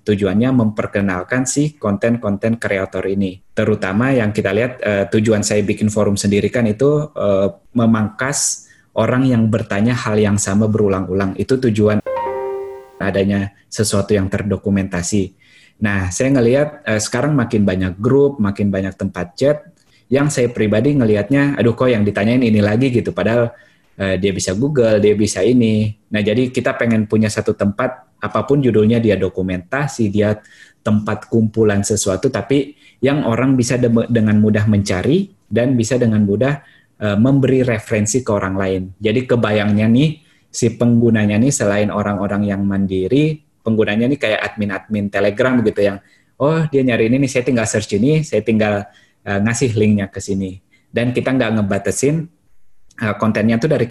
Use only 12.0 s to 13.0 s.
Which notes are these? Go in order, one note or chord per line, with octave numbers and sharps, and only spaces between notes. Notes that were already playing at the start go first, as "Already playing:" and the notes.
C5
A#5
G4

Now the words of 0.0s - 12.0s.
tujuannya memperkenalkan si konten-konten kreator ini. Terutama yang kita lihat uh, tujuan saya bikin forum sendiri kan itu uh, memangkas orang yang bertanya hal yang sama berulang-ulang. Itu tujuan